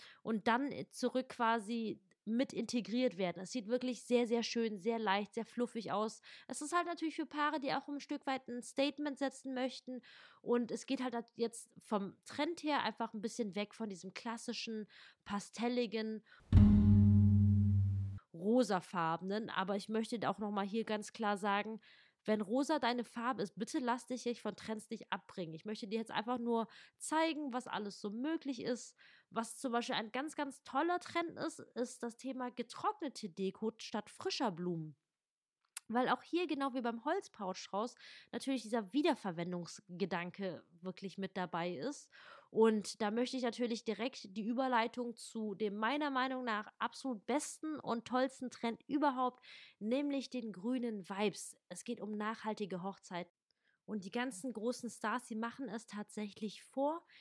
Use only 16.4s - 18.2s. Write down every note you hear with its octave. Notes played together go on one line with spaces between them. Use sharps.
G2 G#3